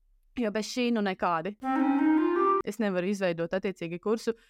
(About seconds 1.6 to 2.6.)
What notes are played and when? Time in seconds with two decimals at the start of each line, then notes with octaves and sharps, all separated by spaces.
1.62 C4
1.76 D#4
1.80 C#4
1.99 D#4
2.18 F4
2.36 G4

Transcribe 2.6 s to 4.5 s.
Es nevaru izveidot attiecīgi kursu,